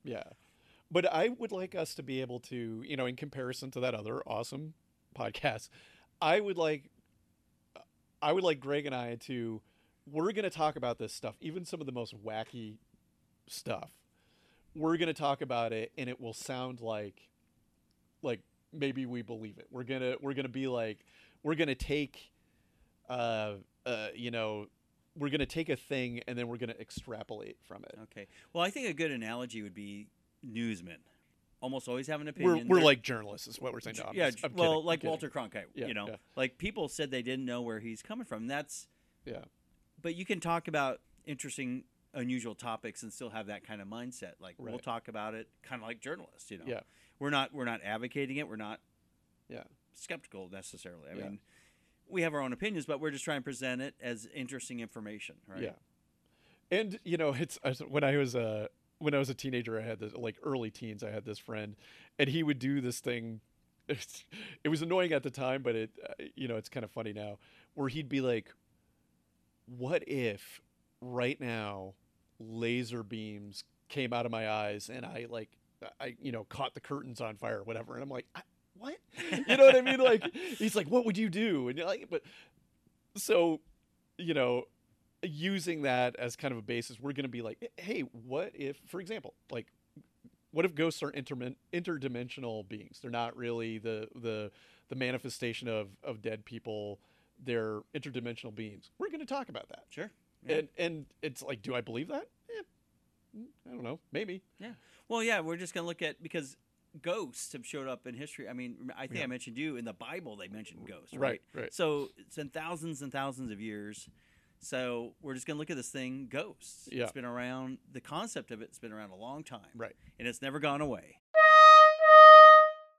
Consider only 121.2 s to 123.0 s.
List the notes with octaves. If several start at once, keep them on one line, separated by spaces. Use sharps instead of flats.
D#5
D#5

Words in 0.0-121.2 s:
Yeah. But I would like us to be able to, you know, in comparison to that other awesome podcast, I would like I would like Greg and I to we're going to talk about this stuff, even some of the most wacky stuff. We're going to talk about it and it will sound like like maybe we believe it. We're going to we're going to be like we're going to take uh uh you know, we're going to take a thing and then we're going to extrapolate from it. Okay. Well, I think a good analogy would be newsmen. Almost always have an We're, opinion. we're They're- like journalists, is what we're saying. No, yeah, just- well, kidding, like. Walter Cronkite. Yeah, you know, yeah. like people said they didn't know where he's coming from. That's, Yeah, but you can talk about interesting, unusual topics and still have that kind of mindset. Like we'll talk about it, kind of like journalists. You know, Yeah. we're not we're not advocating it. We're not yeah, skeptical necessarily. I Yeah. mean, we have our own opinions, but we're just trying to present it as interesting information, right? yeah. And you know, it's when I was a when I was a teenager, I had this like early teens. I had this friend, and he would do this thing. It was annoying at the time, but it uh, you know it's kind of funny now. Where he'd be like, "What if right now laser beams came out of my eyes and I like I you know caught the curtains on fire or whatever?" And I'm like, "What?" You know what I mean? Like he's like, "What would you do?" And you're like, but so you know using that as kind of a basis we're going to be like hey what if for example like what if ghosts are intermin- interdimensional beings they're not really the the the manifestation of of dead people they're interdimensional beings we're going to talk about that Sure. Yeah. and and it's like do i believe that eh, i don't know maybe Yeah. Well, yeah, we're just going to look at because ghosts have showed up in history. I mean, I think Yeah. I mentioned you in the Bible. They mentioned ghosts, Right, right? right. So it's been thousands and thousands of years. So we're just going to look at this thing, ghosts. Yeah. It's been around. The concept of it's been around a long time, Right. And it's never gone away.